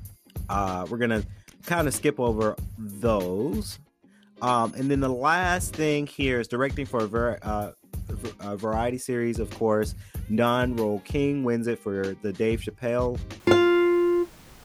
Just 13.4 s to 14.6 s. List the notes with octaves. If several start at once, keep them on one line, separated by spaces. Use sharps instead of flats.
F4 F5